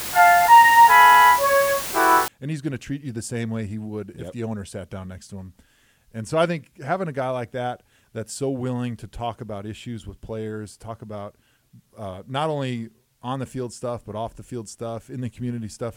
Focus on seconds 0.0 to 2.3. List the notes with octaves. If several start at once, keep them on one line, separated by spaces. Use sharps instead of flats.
F5 A5
A#5
A4 F5 G#5 B5
C#5
E4 F#4 G4 A4 B4